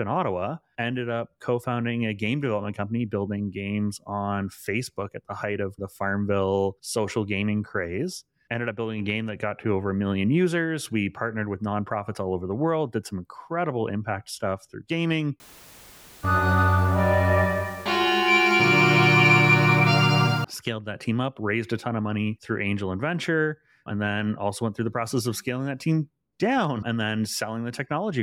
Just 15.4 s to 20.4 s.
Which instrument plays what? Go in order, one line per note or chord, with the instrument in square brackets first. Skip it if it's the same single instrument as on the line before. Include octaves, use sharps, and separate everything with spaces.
[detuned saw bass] F#2 [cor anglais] D4 [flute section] D#6 F#6
[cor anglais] G3 [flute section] D5 D#5
[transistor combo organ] G#3 [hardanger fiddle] F4 F#4
[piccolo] D7
[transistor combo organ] A#2 D3 F#3 [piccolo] D7
[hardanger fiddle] F5